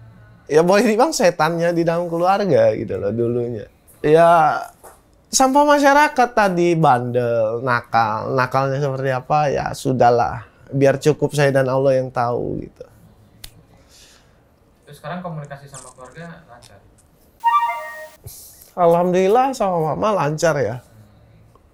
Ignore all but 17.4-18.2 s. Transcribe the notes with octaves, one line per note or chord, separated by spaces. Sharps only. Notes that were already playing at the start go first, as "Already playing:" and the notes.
A#5
D6
A#5
F5
D#5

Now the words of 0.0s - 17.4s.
ya boleh dibilang setannya di dalam keluarga gitu loh dulunya. Ya sampah masyarakat tadi bandel, nakal, nakalnya seperti apa ya sudahlah, biar cukup saya dan Allah yang tahu gitu. Terus sekarang komunikasi sama keluarga lancar.